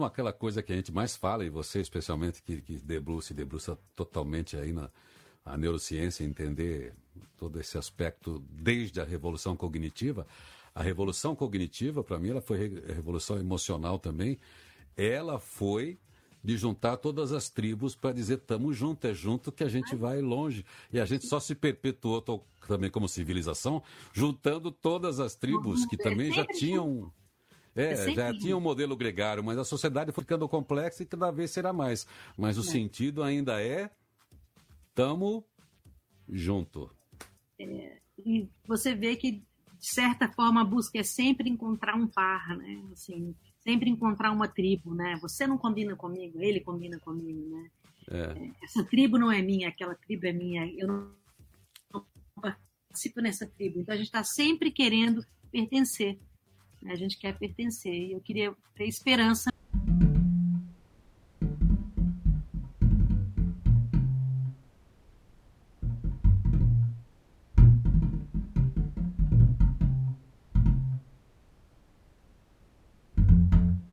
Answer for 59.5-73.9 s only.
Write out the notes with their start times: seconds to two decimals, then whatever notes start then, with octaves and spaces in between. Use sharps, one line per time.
59.73 G3
59.87 F3
60.01 D3
60.15 F3
61.42 D3
61.61 F3
61.70 G3
61.97 F3
62.25 D3
62.54 C3
62.82 A#2
62.91 G2
63.00 A#2
63.10 G2
63.37 F2
63.66 A#2
63.93 C3
65.82 A#2
66.04 C3
66.24 G2
66.45 A#2
66.53 C3
66.60 A#2
67.58 A#2
67.85 C3
67.94 D3
68.02 C3
68.13 D3
68.34 G3
68.56 C3
68.76 D3
68.97 F3
69.19 D3
69.32 A#2
69.40 C3
69.60 C3
69.81 C3
70.55 A#2
70.66 C3
73.17 G2
73.28 F2
73.52 F2